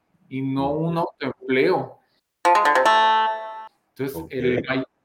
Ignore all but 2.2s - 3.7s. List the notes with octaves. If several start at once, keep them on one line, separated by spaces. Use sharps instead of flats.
F3
G#3
D3
C3
A3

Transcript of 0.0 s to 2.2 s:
y no un autoempleo.